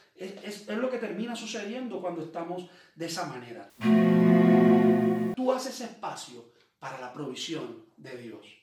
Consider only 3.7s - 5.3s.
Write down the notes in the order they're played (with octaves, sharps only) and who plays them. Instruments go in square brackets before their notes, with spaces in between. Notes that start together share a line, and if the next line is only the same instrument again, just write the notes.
[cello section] B2 F3 F#4 [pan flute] A3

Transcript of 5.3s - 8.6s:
Tú haces espacio para la provisión de Dios.